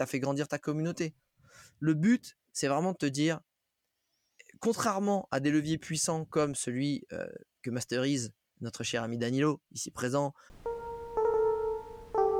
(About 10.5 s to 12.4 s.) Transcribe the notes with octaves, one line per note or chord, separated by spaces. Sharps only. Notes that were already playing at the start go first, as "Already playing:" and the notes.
A#4
A4
A#4
A4
A4
G4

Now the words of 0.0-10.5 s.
as fait grandir ta communauté? Le but, c'est vraiment de te dire, contrairement à des leviers puissants comme celui euh, que masterise notre cher ami Danilo, ici présent,